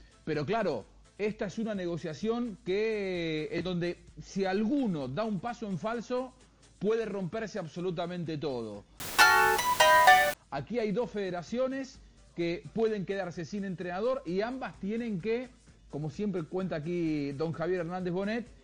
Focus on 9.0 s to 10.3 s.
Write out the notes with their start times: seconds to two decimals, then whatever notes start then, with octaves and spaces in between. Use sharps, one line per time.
9.19 F#4 A4 G#5 F6
9.59 B5
9.80 D#5 F5 G5 B5
10.07 G4 D5 F#5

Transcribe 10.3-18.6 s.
Aquí hay dos federaciones que pueden quedarse sin entrenador y ambas tienen que, como siempre cuenta aquí don Javier Hernández Bonet,